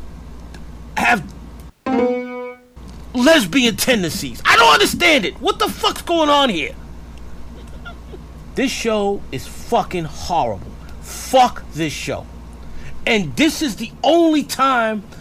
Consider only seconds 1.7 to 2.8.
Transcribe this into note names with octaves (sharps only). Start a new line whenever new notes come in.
C4
A#3
B3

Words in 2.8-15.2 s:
lesbian tendencies? I don't understand it. What the fuck's going on here? This show is fucking horrible. Fuck this show. And this is the only time